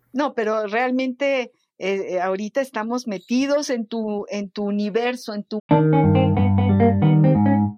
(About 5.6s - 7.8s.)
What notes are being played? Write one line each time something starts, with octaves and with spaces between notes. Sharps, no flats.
D#3 D4
C#4
G2
C4
G2 B3
B3
G3
A#3
D#3 B3
C4
G#2
C#4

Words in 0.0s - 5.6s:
No, pero realmente eh, eh, ahorita estamos metidos en tu, en tu universo, en tu